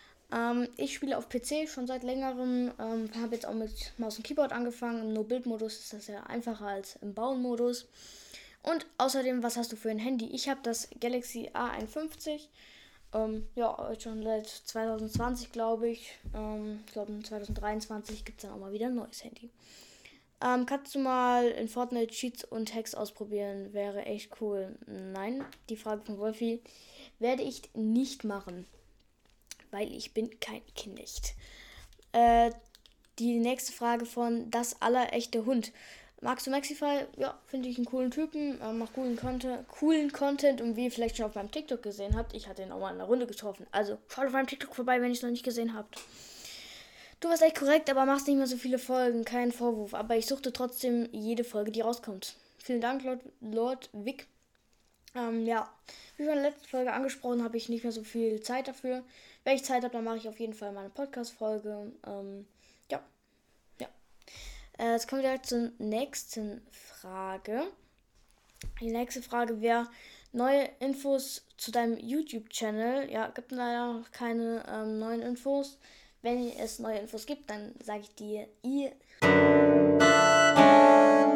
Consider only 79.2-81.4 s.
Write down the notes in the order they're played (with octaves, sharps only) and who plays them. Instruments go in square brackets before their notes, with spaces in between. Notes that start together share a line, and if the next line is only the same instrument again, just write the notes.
[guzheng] F#2 D3 B4
[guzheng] D4 F4 [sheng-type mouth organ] E5 F#6
[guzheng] G#3 A3 D4 [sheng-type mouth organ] C#4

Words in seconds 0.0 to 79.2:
Ähm, ich spiele auf PC schon seit längerem. Ähm, habe jetzt auch mit Maus und Keyboard angefangen. Im No-Build-Modus ist das ja einfacher als im Bauen-Modus. Und außerdem, was hast du für ein Handy? Ich habe das Galaxy A51. Ähm, ja, schon seit 2020, glaube ich. Ähm, ich glaube, 2023 gibt es dann auch mal wieder ein neues Handy. Ähm, kannst du mal in Fortnite Cheats und Hacks ausprobieren? Wäre echt cool. Nein, die Frage von Wolfi werde ich nicht machen, weil ich bin kein Knecht. Äh, die nächste Frage von das allerechte Hund. Magst du Maxify? Ja, finde ich einen coolen Typen, äh, macht coolen Content, coolen Content und wie ihr vielleicht schon auf meinem TikTok gesehen habt, ich hatte ihn auch mal in einer Runde getroffen. Also schaut auf meinem TikTok vorbei, wenn ihr es noch nicht gesehen habt. Du warst echt korrekt, aber machst nicht mehr so viele Folgen. Kein Vorwurf. Aber ich suchte trotzdem jede Folge, die rauskommt. Vielen Dank, Lord, Lord Vic. Ähm, ja, wie schon in der letzten Folge angesprochen, habe ich nicht mehr so viel Zeit dafür. Wenn ich Zeit habe, dann mache ich auf jeden Fall meine Podcast-Folge. Ähm, ja. Ja. Äh, jetzt kommen wir direkt zur nächsten Frage. Die nächste Frage wäre neue Infos zu deinem YouTube-Channel. Ja, gibt leider keine ähm, neuen Infos. Wenn es neue Infos gibt, dann sage ich dir, ihr,